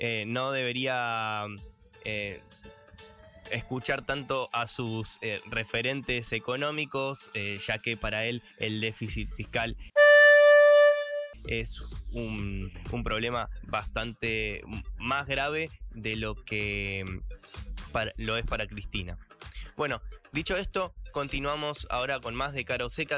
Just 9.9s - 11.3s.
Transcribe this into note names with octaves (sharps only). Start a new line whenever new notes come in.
D5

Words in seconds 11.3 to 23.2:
es un, un problema bastante más grave de lo que mm, lo es para Cristina. Bueno, dicho esto, continuamos ahora con más de Caro Seca.